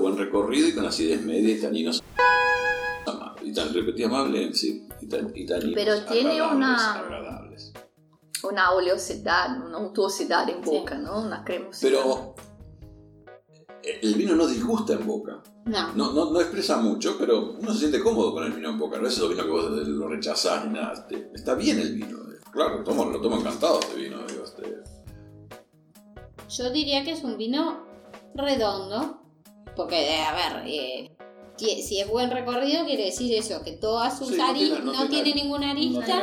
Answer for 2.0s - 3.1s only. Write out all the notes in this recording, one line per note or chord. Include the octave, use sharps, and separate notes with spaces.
B4 G#5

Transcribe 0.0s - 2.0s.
buen recorrido y con acidez media y taninos